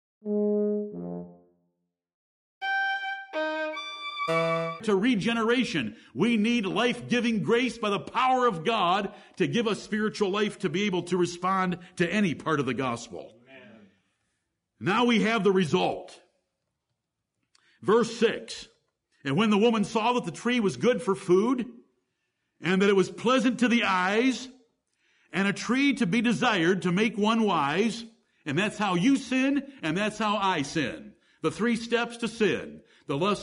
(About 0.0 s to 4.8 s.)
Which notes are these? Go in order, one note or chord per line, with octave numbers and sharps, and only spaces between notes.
G#3
F2
G5
D#4
D6
E3